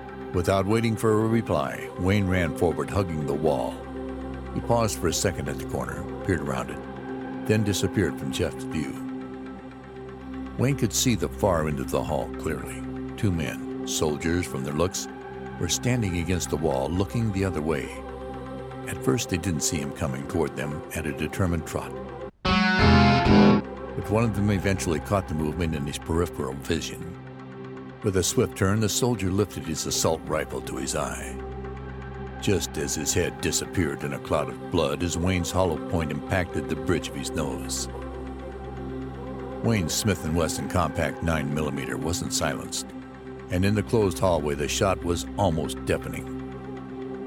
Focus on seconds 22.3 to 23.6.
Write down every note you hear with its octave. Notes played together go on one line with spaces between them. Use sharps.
F#3 G#3
E2 C3 G#3 F4 A4
F1 B2 D#3 G#3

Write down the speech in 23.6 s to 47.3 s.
but one of them eventually caught the movement in his peripheral vision. With a swift turn, the soldier lifted his assault rifle to his eye. Just as his head disappeared in a cloud of blood as Wayne's hollow point impacted the bridge of his nose. Wayne's Smith & Wesson compact 9mm wasn't silenced, and in the closed hallway the shot was almost deafening.